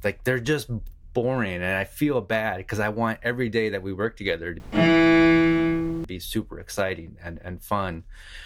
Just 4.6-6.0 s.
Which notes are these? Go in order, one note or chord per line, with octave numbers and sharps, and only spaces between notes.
E3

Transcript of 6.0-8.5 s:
be super exciting and and fun.